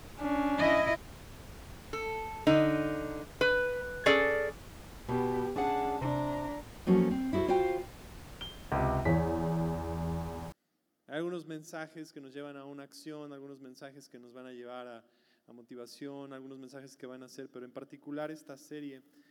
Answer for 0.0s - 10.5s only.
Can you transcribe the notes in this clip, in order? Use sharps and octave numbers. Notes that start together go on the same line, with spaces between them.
C#4 D4
E4 D#5
A4
D3 D#4
B4
C#4 G#4 A4 D5
B2 B3 G4
C#4 D4 G#4 F#5 A5
C3 D4 A#5
F3 F#3 A3 A#3 C#4 F#4
C4
E4 F#4 G#4 A4 C5
F4 F#4 C5 F5 G5
G7
C#2 C3
E2 C#5 B6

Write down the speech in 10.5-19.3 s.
Hay algunos mensajes que nos llevan a una acción, algunos mensajes que nos van a llevar a, a motivación, algunos mensajes que van a ser, pero en particular esta serie